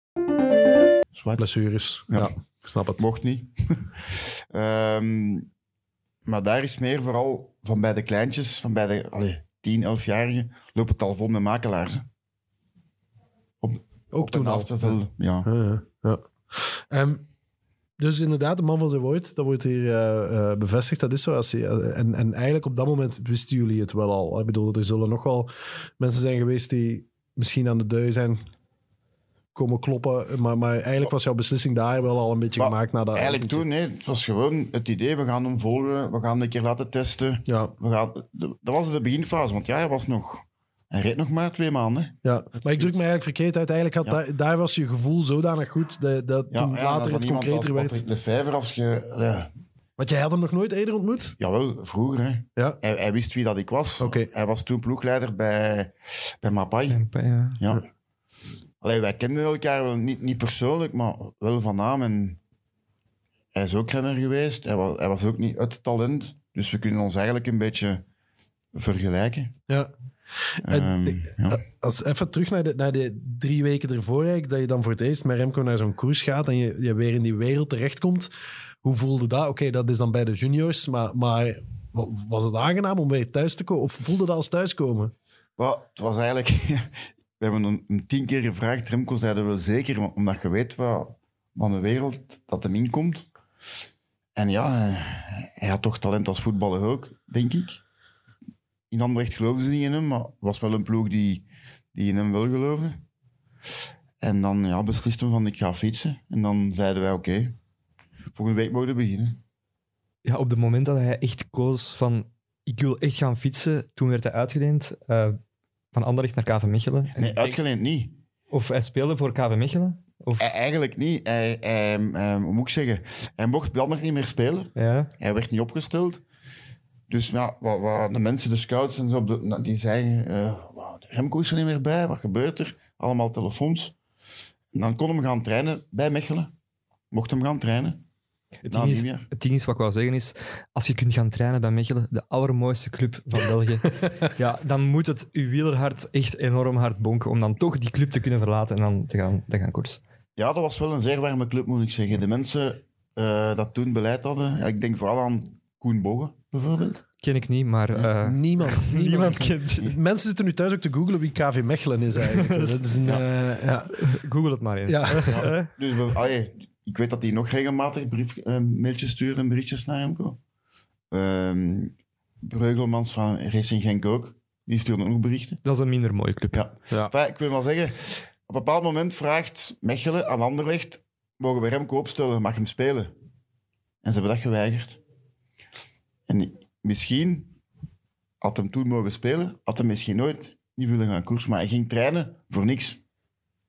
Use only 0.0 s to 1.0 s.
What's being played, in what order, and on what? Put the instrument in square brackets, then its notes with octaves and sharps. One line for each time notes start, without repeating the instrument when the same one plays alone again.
[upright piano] F4
D4
C4
[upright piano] A3 [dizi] D5
[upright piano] C4
D4
F4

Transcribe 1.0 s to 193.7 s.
zwart. Blessures. Ja, Ja. ik snap het. Mocht niet. Ehm, maar daar is meer vooral van bij de kleintjes, van bij de allee, 10, 11-jarigen, loopt het al vol met makelaars. hè. Ook Op toen en al. af te veel, ja. Ja, ja, ja. Ehm, dus inderdaad, de man van zijn woord, dat wordt hier eh, eh, bevestigd. Dat is zo. Als hij, eh, en, en eigenlijk op dat moment wisten jullie het wel al. Ik bedoel, er zullen nog wel mensen zijn geweest die misschien aan de deur zijn komen kloppen. Maar, maar eigenlijk was jouw beslissing daar wel al een beetje Maar gemaakt. Na dat Eigenlijk toen, nee, het was gewoon het idee, we gaan hem volgen, we gaan hem een keer laten testen. Ja, We gaan, dat was de beginfase, want ja, hij was nog... Hij reed nog maar twee maanden. ja. maar ik druk me eigenlijk verkeerd uit. Eigenlijk had Ja. daar, daar was je gevoel zodanig goed dat, dat Ja, toen ja, later dat het concreter als werd. Patrick Lefevre, als je... Ja, Want jij had hem nog nooit eerder ontmoet? jawel, vroeger, hè. Ja. Hij, hij wist wie dat ik was. Oké. Hij was toen ploegleider bij, bij Mapai. En, ja. Allee, wij kenden elkaar wel niet, niet persoonlijk, maar wel van naam. En hij is ook renner geweest. Hij was, hij was ook niet het talent. Dus we kunnen ons eigenlijk een beetje vergelijken. Ja. En ik- ja. Als even terug naar de, naar de drie weken ervoor, eigenlijk, dat je dan voor het eerst met Remco naar zo'n koers gaat en je, je weer in die wereld terechtkomt. Hoe voelde dat? Oké, dat is dan bij de juniors, maar, maar wa- was het aangenaam om weer thuis te komen? Of voelde dat als thuiskomen? Maar het was eigenlijk... we hebben hem hem tien keer gevraagd. Remco zei dat wel zeker, omdat je weet wat, van de wereld dat hem inkomt. En ja, hij, had toch talent als voetballer ook, denk ik. in Anderlecht geloofden ze niet in hem, maar het was wel een ploeg die, die in hem wel geloofde. En dan ja, besliste hem van ik ga fietsen. En dan zeiden wij oké, volgende week mogen we beginnen. Ja, op het moment dat hij echt koos van ik wil echt gaan fietsen, toen werd hij uitgeleend eh, van Anderlecht naar KV Mechelen. En Nee, uitgeleend niet. Of hij speelde voor KV Mechelen? Of, Hij- Eigenlijk niet. Hij, hij, hij- hoe moet ik zeggen? Hij mocht bij Anderlecht niet meer spelen. ja. Hij werd niet opgesteld. Dus ja, wat, wat de mensen, de scouts en zo, op de- nou, die zeiden, eh, "Wow, de Remco is er niet meer bij, wat gebeurt er? Allemaal telefoons. En dan kon hem gaan trainen bij Mechelen. Mocht hem gaan trainen. Het, Nou, ding is, niet meer. het ding is, wat ik wou zeggen is, als je kunt gaan trainen bij Mechelen, de allermooiste club van België, ja, dan moet het uw wielerhart echt enorm hard bonken om dan toch die club te kunnen verlaten en dan te gaan, te gaan koersen. Ja, dat was wel een zeer warme club, moet ik zeggen. De mensen eh, dat toen beleid hadden, ja, ik denk vooral aan Koen Bogge, bijvoorbeeld. Ken ik niet, maar eh, Niemand, niemand, niemand kent. Mensen zitten nu thuis ook te googlen wie KV Mechelen is eigenlijk. Dat is een, eh, ja. Google het maar eens. Ja. Dus allee, ik weet dat hij nog regelmatig brief, eh, mailtjes stuurt en berichtjes naar Remco. Ehm Breugelmans van Racing Genk ook. Die stuurde ook berichten. Dat is een minder mooie club. Ja. Ja. Enfin, ik wil maar zeggen, op een bepaald moment vraagt Mechelen aan Anderlecht, mogen we Remco opstellen, mag hem spelen? En ze hebben dat geweigerd. En misschien had hem toen mogen spelen, had hij misschien nooit niet willen gaan koers, maar hij ging trainen voor niks.